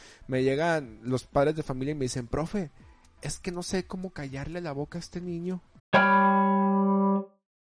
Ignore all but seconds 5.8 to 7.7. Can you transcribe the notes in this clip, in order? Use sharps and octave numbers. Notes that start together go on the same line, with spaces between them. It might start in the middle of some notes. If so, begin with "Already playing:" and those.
G3 C#5 G5 B5 F6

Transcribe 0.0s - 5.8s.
Me llegan los padres de familia y me dicen, profe, es que no sé cómo callarle la boca a este niño.